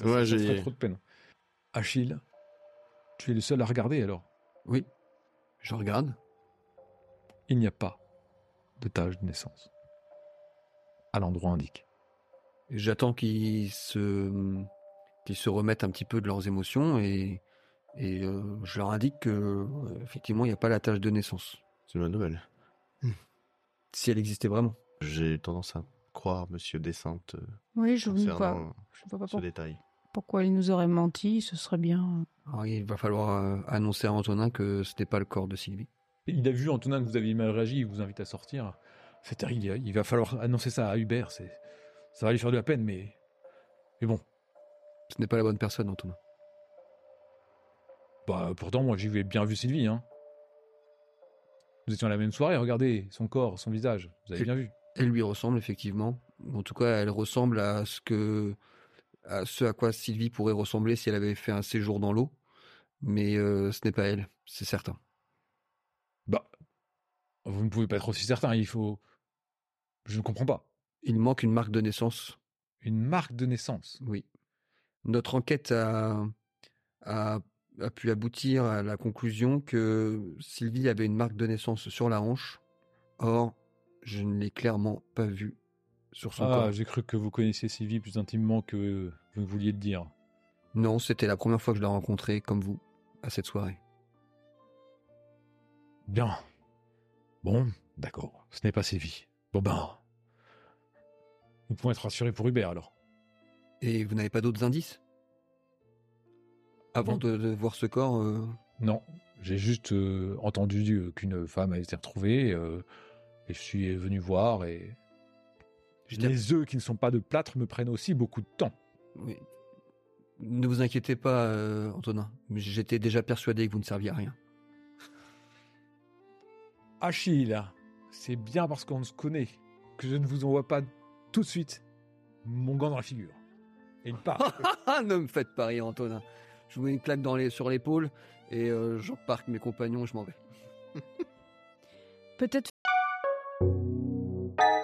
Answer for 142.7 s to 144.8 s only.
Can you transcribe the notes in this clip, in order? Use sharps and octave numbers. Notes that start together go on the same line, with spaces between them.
F#5 D6
C#5
F#2 B2
D#4 A4 F#5 G#5 A6 B6